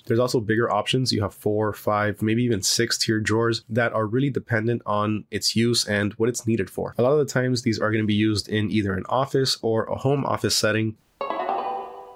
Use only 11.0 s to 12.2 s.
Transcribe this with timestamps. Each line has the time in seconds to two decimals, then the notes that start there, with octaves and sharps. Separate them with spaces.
11.21 C#5
11.30 E4
11.39 F#4
11.49 G4
11.58 B4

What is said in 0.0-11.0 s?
There's also bigger options. You have four, five, maybe even six tier drawers that are really dependent on its use and what it's needed for. A lot of the times, these are going to be used in either an office or a home office setting.